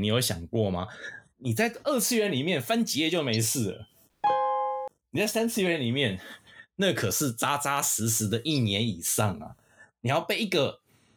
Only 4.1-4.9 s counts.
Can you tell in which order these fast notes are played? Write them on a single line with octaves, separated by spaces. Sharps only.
G#5 C6 C5